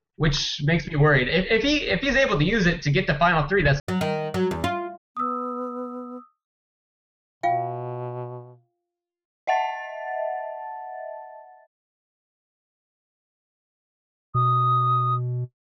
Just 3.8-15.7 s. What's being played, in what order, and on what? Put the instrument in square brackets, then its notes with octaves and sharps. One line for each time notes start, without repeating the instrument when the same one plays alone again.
[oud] F#3
D#3
F#3
E2
F4
[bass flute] B3 [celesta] D#6 E6
[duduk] B2 [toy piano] F4 F5 G5
[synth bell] D#5 E5 F#5 A5 A6
[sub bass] B2 [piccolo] D#6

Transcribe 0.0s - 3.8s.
which makes me worried. If, if he if he's able to use it to get to final three, that's